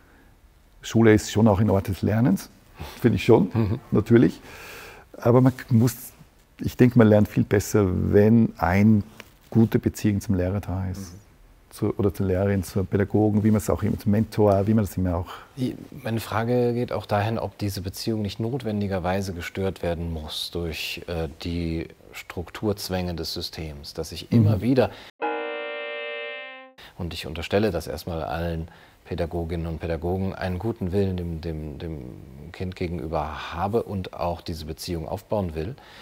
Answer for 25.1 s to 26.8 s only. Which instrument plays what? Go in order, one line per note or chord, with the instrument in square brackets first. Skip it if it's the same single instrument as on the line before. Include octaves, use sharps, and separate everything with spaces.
[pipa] B3 D#4 G#5 [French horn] C4 [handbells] A#4 [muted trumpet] D5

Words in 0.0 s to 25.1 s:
Schule ist schon auch ein Ort des Lernens, finde ich schon, natürlich. Aber man muss, ich denke, man lernt viel besser, wenn eine gute Beziehung zum Lehrer da ist. Zu, oder zur Lehrerin, zur Pädagogen, wie man es auch immer, zum Mentor, wie man das immer auch Meine Frage geht auch dahin, ob diese Beziehung nicht notwendigerweise gestört werden muss durch äh, die Strukturzwänge des Systems, dass ich immer wieder,